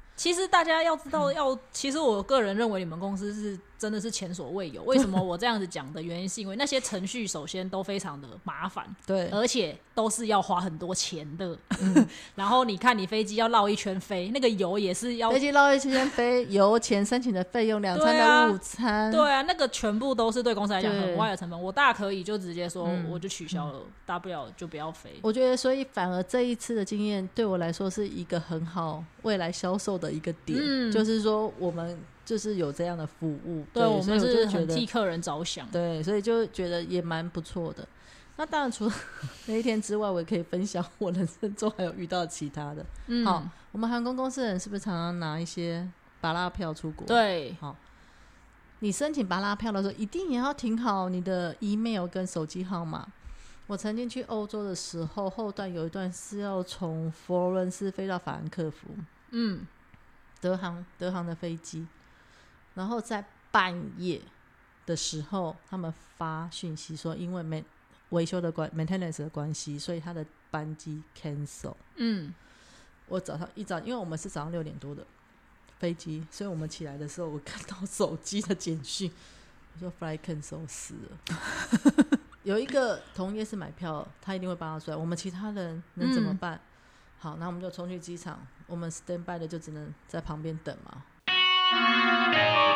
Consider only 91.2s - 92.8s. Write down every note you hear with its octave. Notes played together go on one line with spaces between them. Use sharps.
F#4
A#3 B3 F4
A#2 D#4 G#4 D#5
D5 C#6 D6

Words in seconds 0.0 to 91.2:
其实大家要知道，要其实我个人认为你们公司是真的是前所未有。为什么我这样子讲的原因，是因为那些程序首先都非常的麻烦， 对，而且都是要花很多钱的。然后你看，你飞机要绕一圈飞，那个油也是要飞机绕一圈飞，油钱、申请的费用、两餐的午餐，对啊，那个全部都是对公司来讲对很坏的成本。我大可以就直接说，嗯我就取消了，大不了就不要飞。我觉得，所以反而这一次的经验对我来说是一个很好未来销售的一个点，嗯就是说我们就是有这样的服务，对我们是很替客人着想。对，所以就觉得也蛮不错的。那当然，除了那一天之外，我也可以分享我人生中还有遇到其他的。嗯，好，我们航空公司的人是不是常常拿一些巴拉票出国？，对，好 你申请巴拉票的时候，一定也要填好你的 email 跟手机号码。我曾经去欧洲的时候，后段有一段是要从佛罗伦斯飞到法兰克福，嗯，德航德航的飞机，然后在半夜的时候，他们发讯息说，因为没 维修的关 maintenance 的关系，所以他的班机 cancel。嗯，我早上一早，因为我们是早上六点多的飞机，所以我们起来的时候，我看到手机的简讯，我说 flight cancel 死了。有一个同业是买票，他一定会帮他出来。我们其他人能怎么办？好，那我们就冲去机场，我们 stand by 的就只能在旁边等嘛。